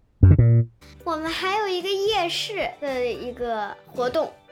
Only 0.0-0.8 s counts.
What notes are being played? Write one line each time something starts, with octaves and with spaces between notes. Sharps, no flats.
F#2
D3
A#2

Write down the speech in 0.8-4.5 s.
我们还有一个夜市的一个活动，